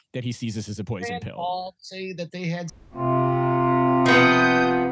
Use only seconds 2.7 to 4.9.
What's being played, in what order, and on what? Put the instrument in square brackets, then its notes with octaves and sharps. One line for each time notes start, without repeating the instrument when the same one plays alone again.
[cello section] C3 [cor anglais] F4
[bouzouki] F3 B3 [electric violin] D#6 G6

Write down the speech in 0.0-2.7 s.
that he sees this as a poison Rand pill. Paul say that they had